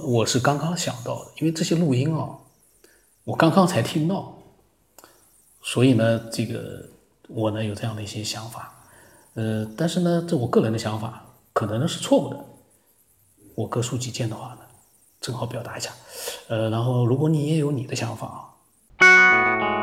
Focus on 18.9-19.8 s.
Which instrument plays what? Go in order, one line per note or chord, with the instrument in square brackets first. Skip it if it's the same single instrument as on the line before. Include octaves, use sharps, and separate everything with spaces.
[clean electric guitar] F#3 F#4 F#5
B3
A2
A2
G#3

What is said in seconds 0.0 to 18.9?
我是刚刚想到的，因为这些录音啊，我刚刚才听到，所以呢，这个我呢有这样的一些想法，呃，但是呢，这我个人的想法可能呢是错误的，我各抒己见的话呢，正好表达一下，呃，然后如果你也有你的想法啊。